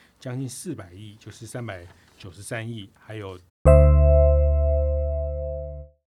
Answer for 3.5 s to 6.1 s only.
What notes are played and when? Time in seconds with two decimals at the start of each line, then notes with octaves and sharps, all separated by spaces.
3.65 D2 C5 E5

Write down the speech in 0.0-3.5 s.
将近四百亿，就是三百九十三亿，还有。